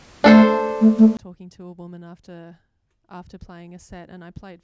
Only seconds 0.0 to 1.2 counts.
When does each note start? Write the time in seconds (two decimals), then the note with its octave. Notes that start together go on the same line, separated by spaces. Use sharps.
0.24 A3 D4 A4 C5
0.81 A3
0.98 A3